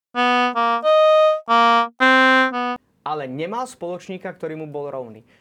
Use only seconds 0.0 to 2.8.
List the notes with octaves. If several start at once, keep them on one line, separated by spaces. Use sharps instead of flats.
B3
A#3
D#5
A#3
C4
B3